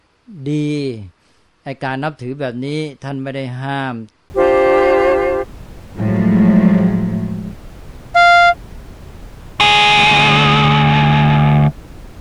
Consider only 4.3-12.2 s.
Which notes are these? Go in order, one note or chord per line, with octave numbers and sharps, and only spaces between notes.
D4 F4 G4 C5
A2 F3 F#3 G#3
F5
D2 G#4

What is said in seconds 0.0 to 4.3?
ดีไอการนับถือแบบนี้ท่านไม่ได้ห้าม